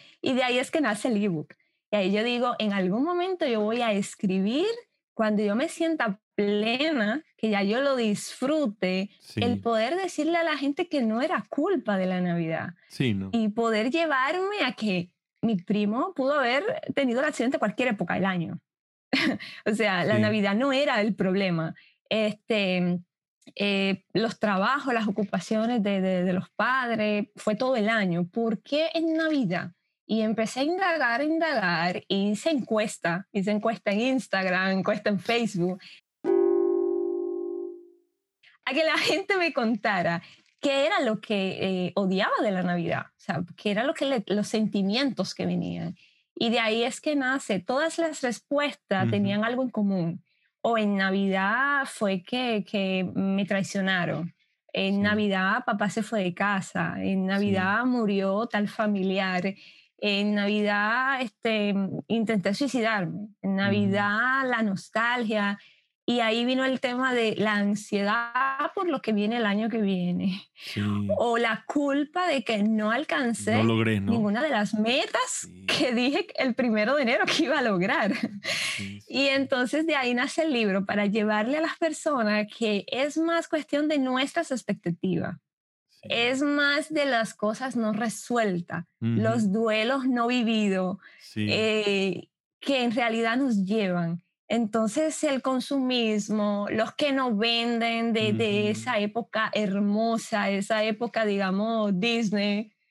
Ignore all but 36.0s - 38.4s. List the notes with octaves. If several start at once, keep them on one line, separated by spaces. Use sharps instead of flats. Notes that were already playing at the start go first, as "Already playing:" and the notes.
D4 F4 G4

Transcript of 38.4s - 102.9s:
a que la gente me contara qué era lo que eh, odiaba de la Navidad, o sea, qué era lo que los sentimientos que venían. Y de ahí es que nace, todas las respuestas tenían algo en común. O en Navidad fue que, que me traicionaron. En Navidad papá se fue de casa. En Navidad murió tal familiar. En Navidad este, intenté suicidarme. En Navidad la nostalgia. Y ahí vino el tema de la ansiedad por lo que viene el año que viene. O la culpa de que no alcancé ninguna de las metas que dije el primero de enero que iba a lograr. Y entonces de ahí nace el libro para llevarle a las personas que es más cuestión de nuestras expectativas. es más de las cosas no resueltas, los duelos no vividos, eh, que en realidad nos llevan. Entonces el consumismo, los que nos venden de, esa época hermosa, esa época, digamos, Disney,